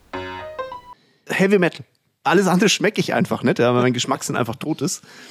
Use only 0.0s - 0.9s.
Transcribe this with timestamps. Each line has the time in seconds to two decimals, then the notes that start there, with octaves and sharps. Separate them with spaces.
0.13 F#2
0.39 D#5
0.59 C5
0.72 B5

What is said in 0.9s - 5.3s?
Heavy Metal. alles andere schmecke ich einfach nicht, ja, weil mein Geschmackssinn einfach tot ist.